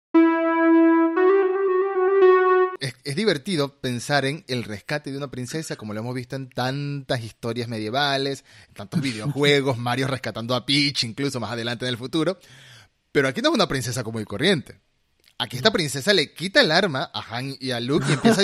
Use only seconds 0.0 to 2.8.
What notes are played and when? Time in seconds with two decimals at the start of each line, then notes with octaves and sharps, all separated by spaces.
0.14 E4
1.16 F#4
1.29 G4
1.43 F#4
1.55 G4
1.68 F#4
1.82 G4
1.95 F#4
2.08 G4
2.22 F#4